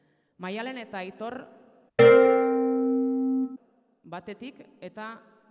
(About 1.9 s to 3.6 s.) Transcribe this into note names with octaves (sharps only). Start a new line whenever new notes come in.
C4 A#4 D5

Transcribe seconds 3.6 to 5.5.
batetik eta